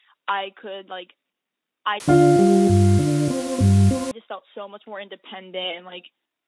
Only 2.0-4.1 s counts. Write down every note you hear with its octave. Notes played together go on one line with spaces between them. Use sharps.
D3 F4
G3
G2
D3
C4
G2
C4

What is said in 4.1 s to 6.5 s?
just felt so much more independent and like